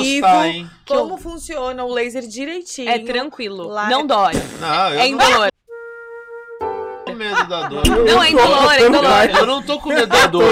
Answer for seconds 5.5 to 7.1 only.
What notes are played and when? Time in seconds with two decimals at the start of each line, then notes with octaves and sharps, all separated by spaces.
5.69 A#4
6.61 G4 A4 B4 G5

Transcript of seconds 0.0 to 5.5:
vivo postar, hein? Como funciona o laser direitinho. É tranquilo. Lá- Não dói. Não, eu É não tô indolor.